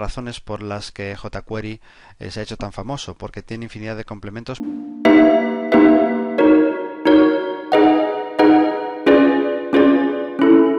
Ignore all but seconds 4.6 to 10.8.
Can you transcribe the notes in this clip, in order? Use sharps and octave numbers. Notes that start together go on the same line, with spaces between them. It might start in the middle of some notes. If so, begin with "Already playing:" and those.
Already playing: A#3 D4
A#3 D#4 G4 B4 E5
A#3 D#4 G4 B4 E5
D#4 F#4 A#4 C#5
D#4 F#4 A#4 C#5
D#4 G#4 B4 D#5 F#5
D#4 G#4 B4 D#5 F#5
C#4 F4 G#4 B4 D5
C#4 F4 G#4 B4 D5
C#4 E4 A4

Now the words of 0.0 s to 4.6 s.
razones por las que jQuery eh, se ha hecho tan famoso, porque tiene infinidad de complementos